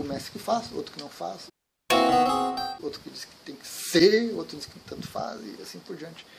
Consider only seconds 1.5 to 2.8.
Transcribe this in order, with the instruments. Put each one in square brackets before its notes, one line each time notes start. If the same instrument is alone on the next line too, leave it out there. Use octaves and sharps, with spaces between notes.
[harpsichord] E3 A#3 C4 [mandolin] F#4
[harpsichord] D#3 B3
C4 G#4
G5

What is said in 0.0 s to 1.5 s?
mestre que faz, outro que não faz,